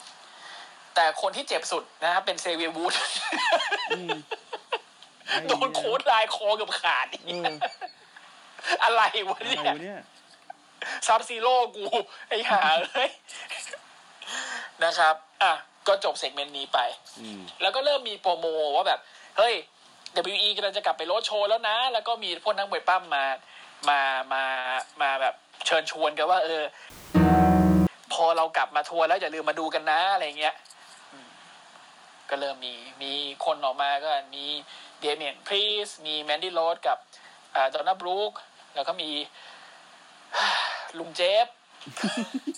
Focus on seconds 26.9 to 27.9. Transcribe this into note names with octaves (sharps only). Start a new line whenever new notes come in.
E2 E3 F#3 D#4